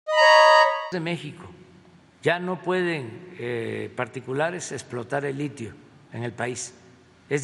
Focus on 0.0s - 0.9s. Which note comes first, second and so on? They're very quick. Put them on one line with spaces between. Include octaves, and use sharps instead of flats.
D#5 B5 A#5 C#5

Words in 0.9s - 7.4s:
de México ya no pueden eh, particulares explotar el litio en el país, es